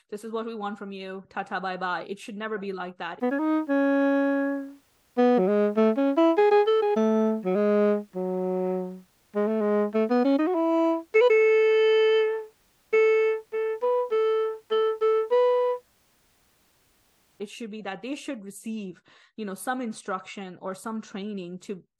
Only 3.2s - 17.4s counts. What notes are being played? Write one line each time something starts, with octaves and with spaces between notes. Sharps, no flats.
B3
C#4
D#4
C#4
B3
F#3
G#3
A3
C#4
E4
G#4
G#4
A4
G#4
A3
F#3
G#3
F#3
G#3
A3
G#3
A3
B3
C#4
D#4
F#4
E4
A4
B4
A4
A4
A4
B4
A4
A4
A4
B4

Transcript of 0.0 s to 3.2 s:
This is what we want from you. Tata, bye bye. It should never be like that.